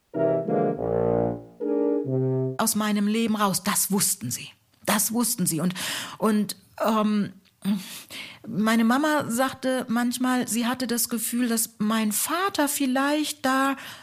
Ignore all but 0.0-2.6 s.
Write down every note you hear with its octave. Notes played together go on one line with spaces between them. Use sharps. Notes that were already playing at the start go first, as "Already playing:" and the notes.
G#1 C3 E3 D#4 A#4 E5
B2 D3 E3 F3 G#3 A#3
A#1
A3 D4 D#4 G#4 A#4
C3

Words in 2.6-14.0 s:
aus meinem Leben raus, das wussten sie. Das wussten sie. Und, und, ähm, Meine Mama sagte manchmal, sie hatte das Gefühl, dass mein Vater vielleicht da